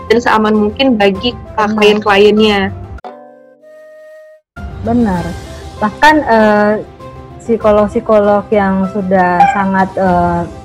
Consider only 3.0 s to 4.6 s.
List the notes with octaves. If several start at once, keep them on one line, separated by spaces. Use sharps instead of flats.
D3 G#3 B3 C5
D#5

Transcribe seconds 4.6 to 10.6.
Benar. Bahkan uh, psikolog-psikolog yang sudah sangat uh,